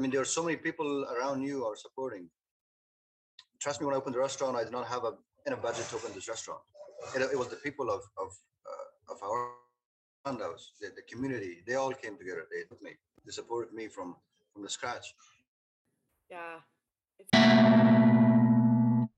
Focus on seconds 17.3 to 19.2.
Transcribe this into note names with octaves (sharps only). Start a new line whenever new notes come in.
B2 A3 A#3 E5 F#5